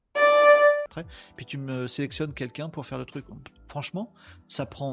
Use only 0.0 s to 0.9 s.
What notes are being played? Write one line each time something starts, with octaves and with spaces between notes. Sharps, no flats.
D5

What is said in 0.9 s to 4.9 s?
Très. Puis tu me sélectionnes quelqu'un pour faire le truc. Franchement, ça prend